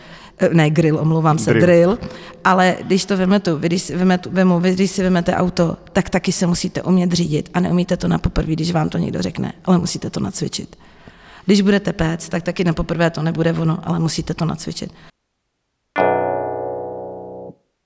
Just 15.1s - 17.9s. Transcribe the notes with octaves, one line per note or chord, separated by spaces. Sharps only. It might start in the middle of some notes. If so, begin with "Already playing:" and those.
B1 F#2 D4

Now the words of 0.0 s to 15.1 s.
ne grill, omlouvám se, Drill. drill, ale když to vemete, vy, když si vemete, vemu, vy, když si vemete auto, tak taky se musíte umět řídit a neumíte to na poprvé, když vám to někdo řekne, ale musíte to nacvičit. Když budete péct, tak taky na poprvé to nebude ono, ale musíte to nacvičit.